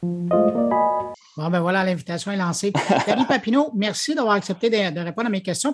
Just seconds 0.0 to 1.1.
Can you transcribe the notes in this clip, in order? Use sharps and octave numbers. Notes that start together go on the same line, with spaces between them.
F3
G#3 A3 F4 C5 D#5
A#3 D5
F#4 D#5 G#5 B5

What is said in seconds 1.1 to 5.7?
Bon, ben voilà, l'invitation est lancée. Thierry Papineau, merci d'avoir accepté de, répondre à mes questions.